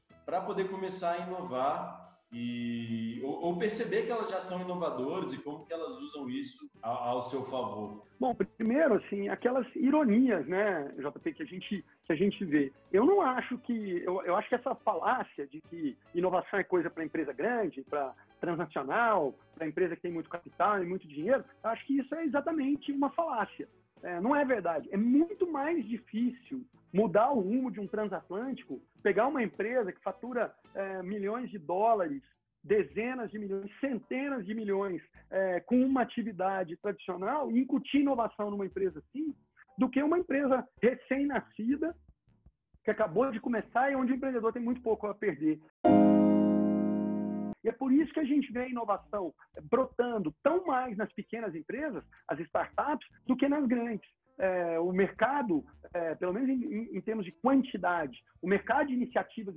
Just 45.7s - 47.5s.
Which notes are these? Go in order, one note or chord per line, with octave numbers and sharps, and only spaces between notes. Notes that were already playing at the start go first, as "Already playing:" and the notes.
G#2 F3 G#3 C4 D#4 F4 F5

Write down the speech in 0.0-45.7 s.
para poder começar a inovar e ou, ou, perceber que elas já são inovadoras e como que elas usam isso ao, ao, seu favor? Bom, primeiro, assim, aquelas ironias, né, JP, que a gente que a gente vê. Eu não acho que eu, eu acho que essa falácia de que inovação é coisa para empresa grande, para transnacional, para empresa que tem muito capital e muito dinheiro, acho que isso é exatamente uma falácia. É, não é verdade. É muito mais difícil mudar o rumo de um transatlântico, pegar uma empresa que fatura é, milhões de dólares dezenas de milhões, centenas de milhões é, com uma atividade tradicional e incutir inovação numa empresa assim, do que uma empresa recém-nascida que acabou de começar e onde o empreendedor tem muito pouco a perder.